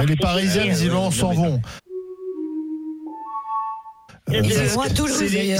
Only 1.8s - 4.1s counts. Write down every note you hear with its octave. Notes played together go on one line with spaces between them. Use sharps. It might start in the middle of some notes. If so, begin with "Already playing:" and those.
F#4
F#4
F#4
D#4
D#4
D#4
D#4
D#4
A5
C#6
A5